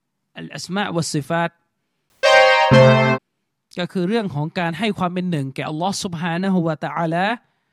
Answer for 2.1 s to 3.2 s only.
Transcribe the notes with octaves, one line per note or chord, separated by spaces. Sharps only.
C5 C#5 D#5 G5 A#5 C6
C3 A3 C5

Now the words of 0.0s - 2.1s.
อัลอสมาวัสซิฟาต